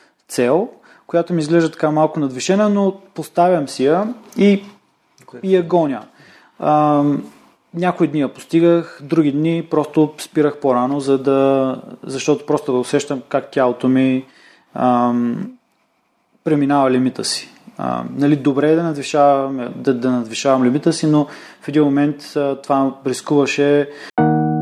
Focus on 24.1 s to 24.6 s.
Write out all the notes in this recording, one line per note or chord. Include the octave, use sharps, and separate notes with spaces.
D#3 A#3 D#4 F#5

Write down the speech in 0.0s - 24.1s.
цел, която ми изглежда така малко надвишена, но поставям си я и и я гоня. А, някои дни я постигах, други дни просто спирах по-рано, за да, защото просто да усещам как тялото ми а, преминава лимита си. Нали, добре е да надвишавам, да, да надвишавам лимита си, но в един момент а, това рискуваше